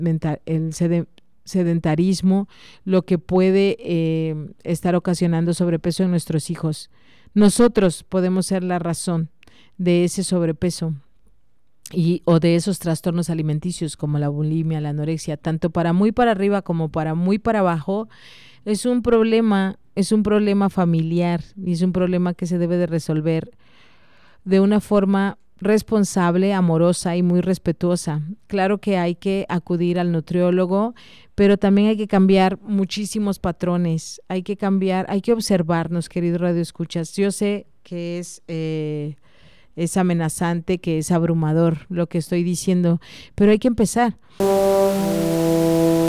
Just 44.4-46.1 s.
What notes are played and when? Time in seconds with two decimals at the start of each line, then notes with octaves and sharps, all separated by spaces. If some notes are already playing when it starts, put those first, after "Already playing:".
Already playing: G3
44.98 E3